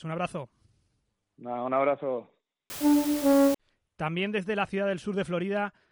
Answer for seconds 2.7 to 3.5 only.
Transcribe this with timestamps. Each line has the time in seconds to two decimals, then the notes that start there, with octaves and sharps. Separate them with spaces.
2.82 D4
3.24 C#4